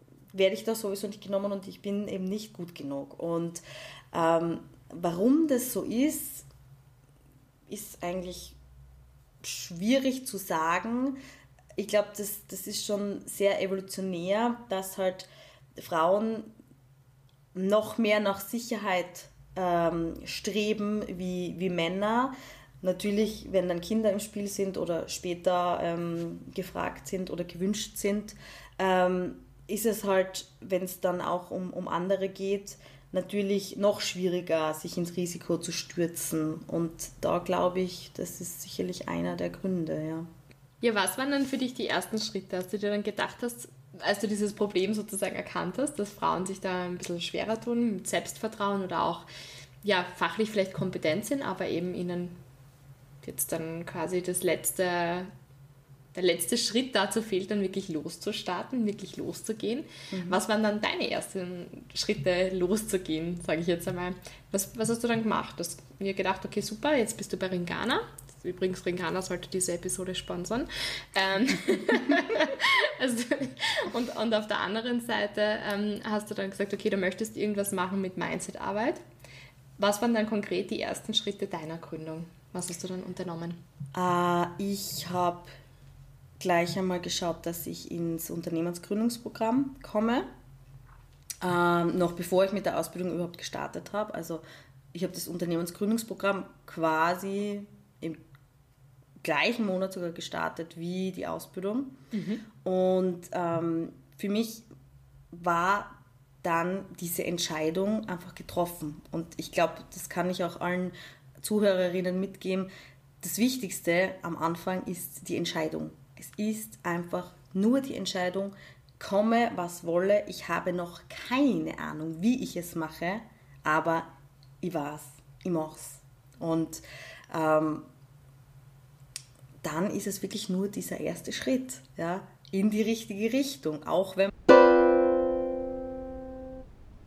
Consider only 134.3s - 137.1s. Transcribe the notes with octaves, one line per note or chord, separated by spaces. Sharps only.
C4 F4 B4 C5 D5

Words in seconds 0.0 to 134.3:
werde ich da sowieso nicht genommen und ich bin eben nicht gut genug. Und ähm, warum das so ist, ist eigentlich schwierig zu sagen ich glaube, das, das ist schon sehr evolutionär, dass halt Frauen noch mehr nach Sicherheit ähm, streben wie, wie Männer. Natürlich, wenn dann Kinder im Spiel sind oder später ähm, gefragt sind oder gewünscht sind, ähm, ist es halt, wenn es dann auch um, um andere geht, natürlich noch schwieriger, sich ins Risiko zu stürzen. Und da glaube ich, das ist sicherlich einer der Gründe, ja. Ja, was waren dann für dich die ersten Schritte, als du dir dann gedacht hast, als du dieses Problem sozusagen erkannt hast, dass Frauen sich da ein bisschen schwerer tun mit Selbstvertrauen oder auch ja, fachlich vielleicht kompetent sind, aber eben ihnen jetzt dann quasi das letzte, der letzte Schritt dazu fehlt, dann wirklich loszustarten, wirklich loszugehen. Mhm. Was waren dann deine ersten Schritte, loszugehen, sage ich jetzt einmal? Was, was hast du dann gemacht? Du hast mir gedacht, okay, super, jetzt bist du bei Ringana, Übrigens, Ringana sollte diese Episode sponsern. Ähm, also, und, und auf der anderen Seite ähm, hast du dann gesagt, okay, du möchtest irgendwas machen mit Mindset-Arbeit. Was waren dann konkret die ersten Schritte deiner Gründung? Was hast du dann unternommen? Äh, ich habe gleich einmal geschaut, dass ich ins Unternehmensgründungsprogramm komme. Ähm, noch bevor ich mit der Ausbildung überhaupt gestartet habe. Also ich habe das Unternehmensgründungsprogramm quasi im gleichen Monat sogar gestartet wie die Ausbildung. Mhm. Und ähm, für mich war dann diese Entscheidung einfach getroffen. Und ich glaube, das kann ich auch allen Zuhörerinnen mitgeben. Das Wichtigste am Anfang ist die Entscheidung. Es ist einfach nur die Entscheidung, komme, was wolle. Ich habe noch keine Ahnung, wie ich es mache, aber ich weiß, ich mach's. Und ähm, dann ist es wirklich nur dieser erste Schritt, ja, in die richtige Richtung, auch wenn